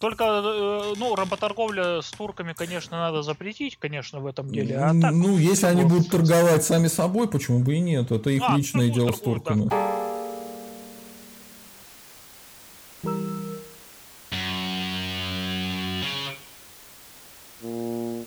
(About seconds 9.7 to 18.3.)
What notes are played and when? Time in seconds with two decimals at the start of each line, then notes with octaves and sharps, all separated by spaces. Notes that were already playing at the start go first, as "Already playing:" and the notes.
9.71 G3 A#3 G#4 A4
13.04 E3 G3 A#4 E6
14.33 F#2
16.02 C#3
17.63 A#2